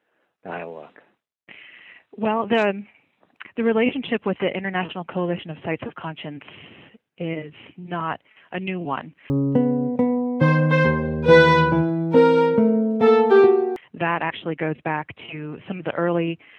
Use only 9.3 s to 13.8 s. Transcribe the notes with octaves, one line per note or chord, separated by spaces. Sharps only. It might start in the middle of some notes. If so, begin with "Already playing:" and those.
Already playing: C#3
B3
B3
D#3 C5
C5
D#2
E3 B4
E3
C4 A#4
A3
A#3 A4
G4
F#4